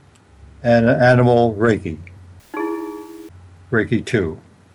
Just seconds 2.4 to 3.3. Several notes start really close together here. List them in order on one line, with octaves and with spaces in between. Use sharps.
D#4 G#4 E4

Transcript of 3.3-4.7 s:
Reiki 2.